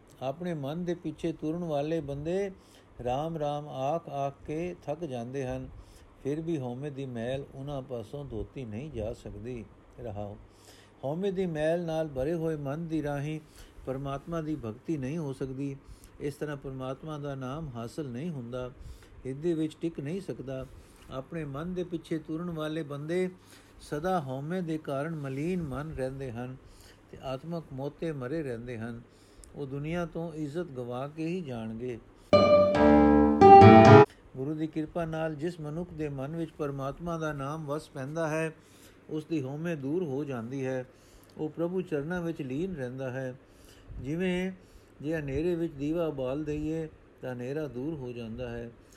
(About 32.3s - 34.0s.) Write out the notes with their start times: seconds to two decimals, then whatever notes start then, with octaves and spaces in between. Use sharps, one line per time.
32.33 D5
32.75 D2
33.41 G4
33.61 A2
33.87 C#3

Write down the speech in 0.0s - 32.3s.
ਆਪਣੇ ਮਨ ਦੇ ਪਿੱਛੇ ਤੁਰਨ ਵਾਲੇ ਬੰਦੇ RAM RAM ਆਖ ਆਖ ਕੇ ਥੱਕ ਜਾਂਦੇ ਹਨ। ਫਿਰ ਵੀ ਹਉਮੈ ਦੀ ਮੈਲ ਉਹਨਾਂ ਪਾਸੋਂ ਧੋਤੀ ਨਹੀਂ ਜਾ ਸਕਦੀ। ਰਹਾਓ। ਹਉਮੈ ਦੀ ਮੈਲ ਨਾਲ ਭਰੇ ਹੋਏ ਮਨ ਦੀ ਰਾਹੀਂ ਪਰਮਾਤਮਾ ਦੀ ਭਗਤੀ ਨਹੀਂ ਹੋ ਸਕਦੀ। ਇਸ ਤਰ੍ਹਾਂ ਪਰਮਾਤਮਾ ਦਾ ਨਾਮ ਹਾਸਲ ਨਹੀਂ ਹੁੰਦਾ। ਹਿਰਦੇ ਵਿੱਚ ਟਿਕ ਨਹੀਂ ਸਕਦਾ। ਆਪਣੇ ਮਨ ਦੇ ਪਿੱਛੇ ਤੁਰਨ ਵਾਲੇ ਬੰਦੇ ਸਦਾ ਹਉਮੈ ਦੇ ਕਾਰਨ ਮਲੀਨ ਮਨ ਰਹਿੰਦੇ ਹਨ ਤੇ ਆਤਮਕ ਮੋਤੇ ਮਰੇ ਰਹਿੰਦੇ ਹਨ। ਉਹ ਦੁਨੀਆ ਤੋਂ ਇੱਜ਼ਤ ਗਵਾ ਕੇ ਹੀ ਜਾਣਗੇ।